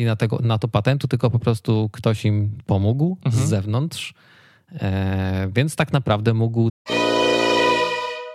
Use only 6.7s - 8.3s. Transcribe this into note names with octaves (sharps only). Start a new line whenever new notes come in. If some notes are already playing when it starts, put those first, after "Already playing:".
A#1 B4 D#5